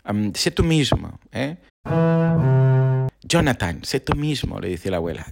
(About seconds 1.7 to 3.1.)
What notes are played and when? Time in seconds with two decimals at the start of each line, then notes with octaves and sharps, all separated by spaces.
1.87 E3
2.40 C3